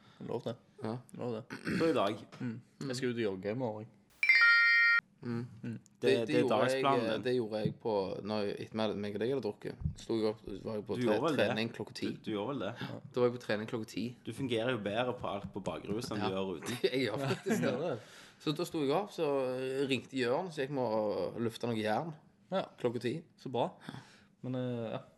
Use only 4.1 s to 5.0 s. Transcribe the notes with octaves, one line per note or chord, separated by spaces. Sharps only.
D7
C7
A#6
F6